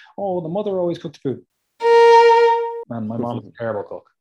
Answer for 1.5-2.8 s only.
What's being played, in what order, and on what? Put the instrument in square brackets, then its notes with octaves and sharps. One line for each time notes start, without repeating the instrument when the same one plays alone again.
[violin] A#4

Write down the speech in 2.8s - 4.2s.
Man, my mom's a terrible cook.